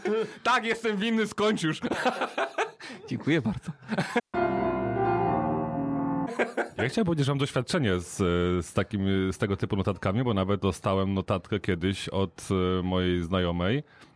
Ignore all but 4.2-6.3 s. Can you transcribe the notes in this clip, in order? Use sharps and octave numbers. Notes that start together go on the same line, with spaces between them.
C2 F4
C2
F4
A#2
G4
F3 F4
G4
D#2
D#2
C#3
F3